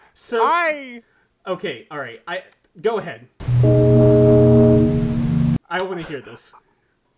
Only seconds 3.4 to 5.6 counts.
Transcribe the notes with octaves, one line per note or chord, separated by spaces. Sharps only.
B2
A#3 D#4 G#4 D#5
B2
A#3 D#4 G#4 D#5
B2
A#3 D#4 G#4 D#5
B2
A#3 D#4 G#4 D#5
C#3
E3 A#3
C#3
E3 A#3
C#3